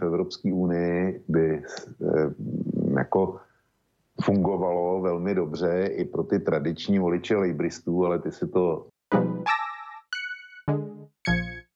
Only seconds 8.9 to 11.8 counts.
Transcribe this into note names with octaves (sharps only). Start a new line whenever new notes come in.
B2 F3 G3 G#3 D#4 B4
G#5 A5 D6 E6 A#6
F#6 C#7
D3 G#3
A#1 F3 G#6 C#7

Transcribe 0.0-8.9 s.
Evropské unii by jako fungovalo velmi dobře i pro ty tradiční voliče lejbristů, ale ty si to